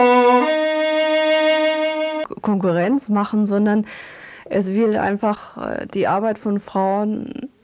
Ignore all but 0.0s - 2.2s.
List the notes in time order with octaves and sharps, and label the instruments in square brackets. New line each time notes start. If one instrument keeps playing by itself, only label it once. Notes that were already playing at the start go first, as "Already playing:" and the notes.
Already playing: [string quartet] B3
D#4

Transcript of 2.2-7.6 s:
Konkurrenz machen, sondern es will einfach äh, die Arbeit von Frauen